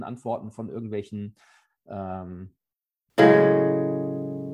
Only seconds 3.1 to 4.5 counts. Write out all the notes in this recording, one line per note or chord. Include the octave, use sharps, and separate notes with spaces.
A2 C#3 F#3 G#3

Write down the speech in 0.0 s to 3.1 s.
Antworten von irgendwelchen ähm,